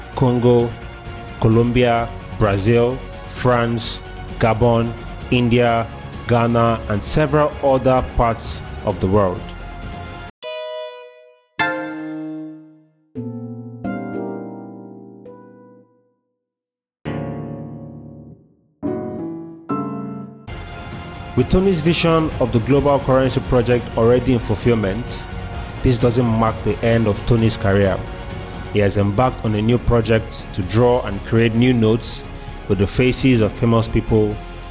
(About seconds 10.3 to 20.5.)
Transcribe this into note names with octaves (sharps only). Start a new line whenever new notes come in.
B4 D#5
D#3 C5 F5 A5
A#2 B3 C4 A4
G3 B3 C#4 D#4 C5 F5
D4 E4 G4 A#4
B4
D#2 A2 D3 F3 C#4
F#1 A2 F#4
E3
G2 C#3 A3 C6 E6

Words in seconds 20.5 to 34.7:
With Tony's vision of the Global Currency Project already in fulfillment, this doesn't mark the end of Tony's career he has embarked on a new project to draw and create new notes with the faces of famous people